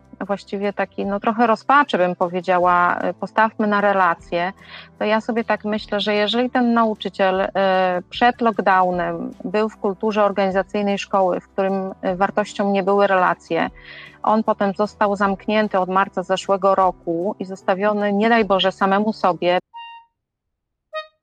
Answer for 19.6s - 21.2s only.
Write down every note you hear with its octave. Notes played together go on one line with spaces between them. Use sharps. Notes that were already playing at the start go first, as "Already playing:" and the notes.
A#5
D#5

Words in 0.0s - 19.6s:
właściwie taki, no trochę rozpaczy bym powiedziała, e, postawmy na relacje, to ja sobie tak myślę, że jeżeli ten nauczyciel przed lockdownem był w kulturze organizacyjnej szkoły, w którym wartością nie były relacje, on potem został zamknięty od marca zeszłego roku i zostawiony, nie daj Boże, samemu sobie,